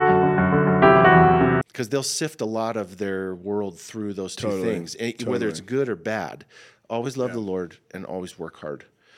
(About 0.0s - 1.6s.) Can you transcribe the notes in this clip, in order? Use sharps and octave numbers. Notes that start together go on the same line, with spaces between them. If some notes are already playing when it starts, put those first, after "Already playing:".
Already playing: D3 F#4 A4
F#2
D3
F#2
D3
F#2
C3 E4 G4
E3
F#4
E2
E2
C3